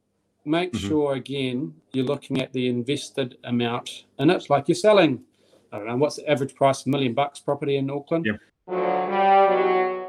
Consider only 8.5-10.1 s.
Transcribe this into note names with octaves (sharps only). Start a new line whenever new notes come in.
D2 D3 F3 F#3
G3
E2 B2 F#3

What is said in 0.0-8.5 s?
make Mhm. sure again you're looking at the invested amount and it's like you're selling I don't know what's the average price, a million bucks property in Auckland Yep.